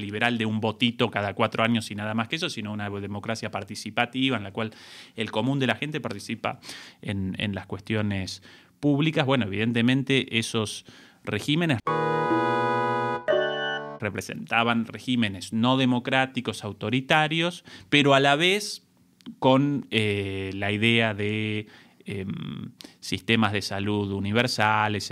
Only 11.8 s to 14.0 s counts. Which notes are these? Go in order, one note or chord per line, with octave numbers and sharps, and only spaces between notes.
A#2 D#3 G#4 A#4 B4 C#6
B2 E4
D3 A3 F#4 D5 D#5 G5 A5 F#6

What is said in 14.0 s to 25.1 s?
representaban regímenes no democráticos, autoritarios, pero a la vez con eh, la idea de em, sistemas de salud universales,